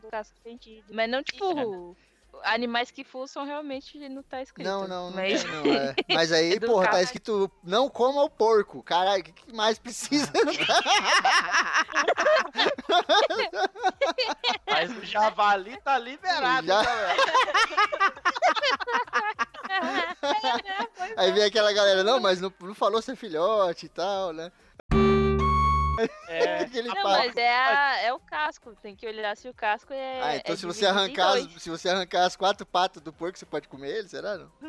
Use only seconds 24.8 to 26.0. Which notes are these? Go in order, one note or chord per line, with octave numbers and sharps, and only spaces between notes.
D2 G4
C#6